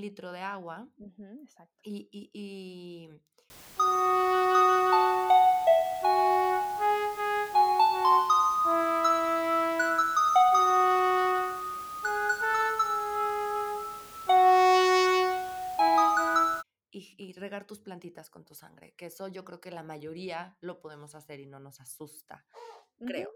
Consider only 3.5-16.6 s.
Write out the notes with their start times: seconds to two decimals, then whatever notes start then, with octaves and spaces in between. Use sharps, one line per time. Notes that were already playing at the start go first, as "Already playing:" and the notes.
3.80 F#4 D#6
4.55 D#6
4.92 A5
5.30 F#5
5.67 E5
6.04 F#4 G#5
6.80 G#4
7.17 G#4
7.54 F#4 G#5
7.79 A5
7.92 F#4
8.05 C6
8.30 D#6
8.67 E4
9.04 E6
9.79 F#6
9.98 E6
10.16 D#6
10.36 F#5
10.54 F#4 D#6
12.04 G#4 F#6
12.29 F#6
12.42 A4
12.54 E6
12.79 G#4 E6
14.29 F#4 F#5
15.79 E4 G#5
15.98 D#6
16.17 E4 F#6
16.36 E6